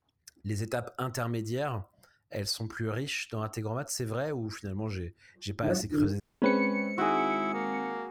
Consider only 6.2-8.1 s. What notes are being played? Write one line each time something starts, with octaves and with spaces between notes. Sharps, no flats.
G#3 C4 C#4 B4 C#5 C#7
D#3 E4 F#4 G#4
A#3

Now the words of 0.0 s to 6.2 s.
les étapes intermédiaires, elles sont plus riches dans Integromat, c'est vrai ou finalement j'ai j'ai pas assez creusé